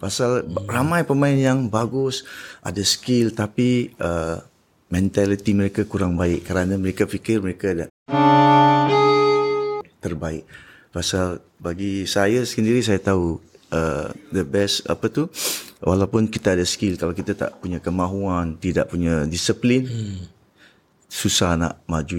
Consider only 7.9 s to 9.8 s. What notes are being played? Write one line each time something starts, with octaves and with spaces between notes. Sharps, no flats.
C#3 D4
G#4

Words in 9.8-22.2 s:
terbaik. Pasal bagi saya sendiri saya tahu uh, the best apa tu walaupun kita ada skill kalau kita tak punya kemahuan, tidak punya disiplin hmm. susah nak maju.